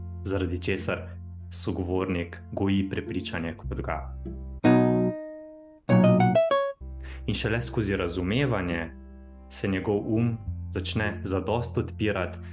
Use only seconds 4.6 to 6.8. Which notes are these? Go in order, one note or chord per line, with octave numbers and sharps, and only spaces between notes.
B1 B2 F#3 D#4
B1 A#2 F#3 C#5
D#5
F#5
E5
C#5